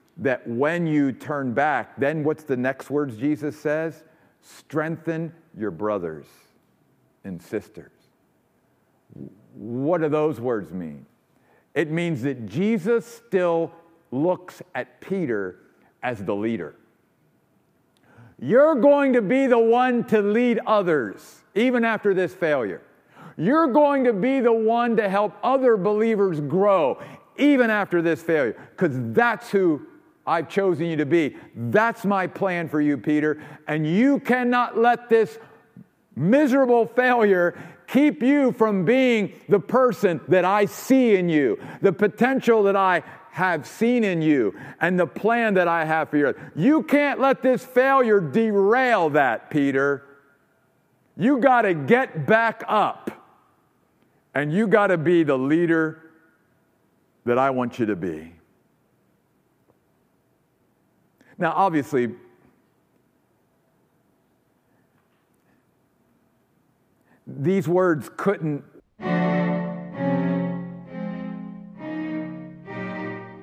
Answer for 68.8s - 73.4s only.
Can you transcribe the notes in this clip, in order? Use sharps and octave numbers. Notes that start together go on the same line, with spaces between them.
D3 F3 A3 D4 F#4
C3 F3 A3 C#4
F3 G#3 C4
C#3 F3 A#3 D#4
A#2 F#3 A#3 D#4 G4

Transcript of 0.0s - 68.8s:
that when you turn back, then what's the next words Jesus says? Strengthen your brothers and sisters. What do those words mean? It means that Jesus still looks at Peter as the leader. You're going to be the one to lead others, even after this failure. You're going to be the one to help other believers grow, even after this failure, because that's who I've chosen you to be. That's my plan for you, Peter. And you cannot let this miserable failure keep you from being the person that I see in you, the potential that I have seen in you, and the plan that I have for you. You can't let this failure derail that, Peter. You got to get back up, and you got to be the leader that I want you to be. Now, obviously, these words couldn't